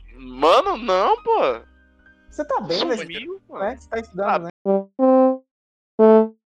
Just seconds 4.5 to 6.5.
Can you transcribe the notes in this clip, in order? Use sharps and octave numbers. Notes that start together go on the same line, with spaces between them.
G3
C4
A3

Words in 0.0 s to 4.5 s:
Mano, não, pô. Você tá bem, velho? Sumiu, mano. né? Você tá Tá estudando, né?